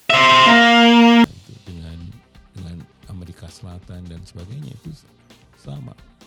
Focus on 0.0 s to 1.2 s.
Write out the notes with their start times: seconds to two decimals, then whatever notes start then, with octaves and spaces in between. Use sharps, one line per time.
0.10 C5 E5
0.46 A#3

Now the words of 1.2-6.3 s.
itu dengan dengan Amerika Selatan dan sebagainya itu sama.